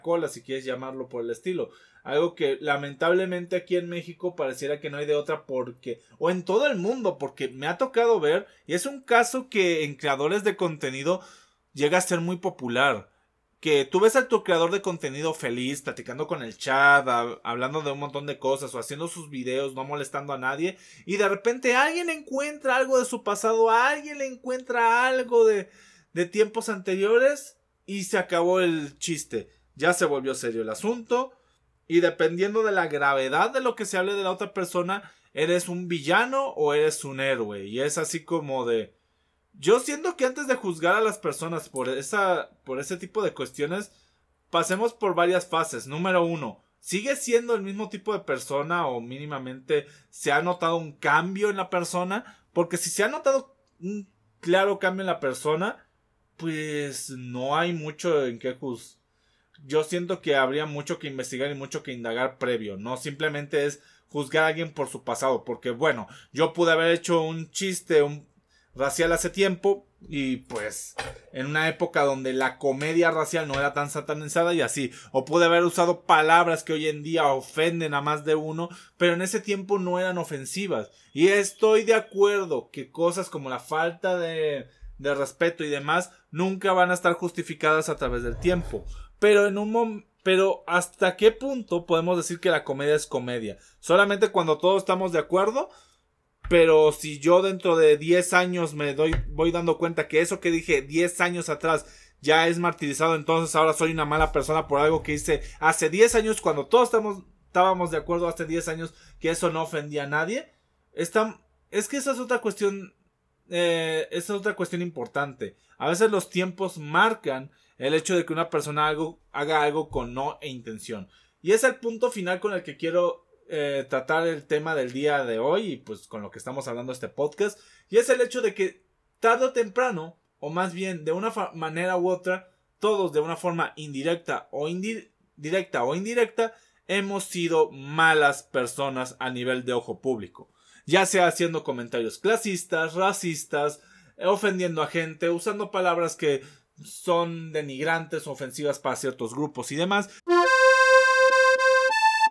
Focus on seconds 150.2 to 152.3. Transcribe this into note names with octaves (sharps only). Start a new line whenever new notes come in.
F4
C5
C5
C5
A5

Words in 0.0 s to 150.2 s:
cola si quieres llamarlo por el estilo. Algo que lamentablemente aquí en México pareciera que no hay de otra porque, o en todo el mundo, porque me ha tocado ver, y es un caso que en creadores de contenido llega a ser muy popular. Que tú ves a tu creador de contenido feliz, platicando con el chat, hablando de un montón de cosas, o haciendo sus videos, no molestando a nadie, y de repente alguien encuentra algo de su pasado, alguien le encuentra algo de, de tiempos anteriores, y se acabó el chiste. Ya se volvió serio el asunto y dependiendo de la gravedad de lo que se hable de la otra persona, eres un villano o eres un héroe. Y es así como de... Yo siento que antes de juzgar a las personas por, esa, por ese tipo de cuestiones, pasemos por varias fases. Número uno, ¿sigue siendo el mismo tipo de persona o mínimamente se ha notado un cambio en la persona? Porque si se ha notado un claro cambio en la persona, pues no hay mucho en qué juzgar yo siento que habría mucho que investigar y mucho que indagar previo. No simplemente es juzgar a alguien por su pasado. Porque bueno, yo pude haber hecho un chiste un racial hace tiempo. Y pues en una época donde la comedia racial no era tan satanizada y así. O pude haber usado palabras que hoy en día ofenden a más de uno. Pero en ese tiempo no eran ofensivas. Y estoy de acuerdo que cosas como la falta de, de respeto y demás nunca van a estar justificadas a través del tiempo. Pero en un pero hasta qué punto podemos decir que la comedia es comedia? Solamente cuando todos estamos de acuerdo. Pero si yo dentro de 10 años me doy, voy dando cuenta que eso que dije 10 años atrás ya es martirizado, entonces ahora soy una mala persona por algo que hice hace 10 años cuando todos estamos, estábamos de acuerdo hace 10 años que eso no ofendía a nadie. Está, es que esa es otra cuestión, eh, esa es otra cuestión importante. A veces los tiempos marcan el hecho de que una persona haga algo con no e intención. Y es el punto final con el que quiero eh, tratar el tema del día de hoy y pues con lo que estamos hablando este podcast. Y es el hecho de que tarde o temprano, o más bien de una manera u otra, todos de una forma indirecta o directa o indirecta, hemos sido malas personas a nivel de ojo público. Ya sea haciendo comentarios clasistas, racistas, ofendiendo a gente, usando palabras que son denigrantes, ofensivas para ciertos grupos y demás.